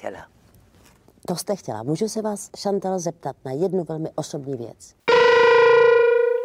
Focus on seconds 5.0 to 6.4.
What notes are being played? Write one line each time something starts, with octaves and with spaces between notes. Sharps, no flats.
A#4 B4